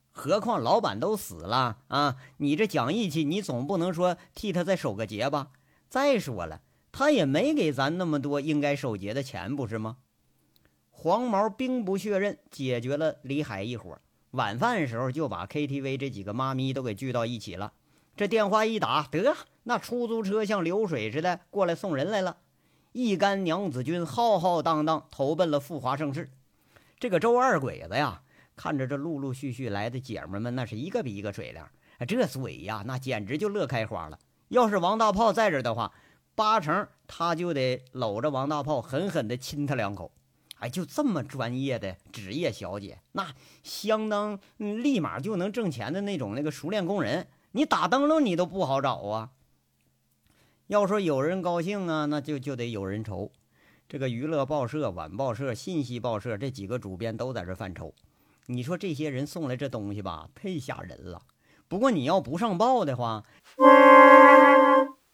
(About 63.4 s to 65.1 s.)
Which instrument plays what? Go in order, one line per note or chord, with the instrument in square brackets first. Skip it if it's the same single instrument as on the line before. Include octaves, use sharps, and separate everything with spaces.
[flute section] C#4 D4 C5 C6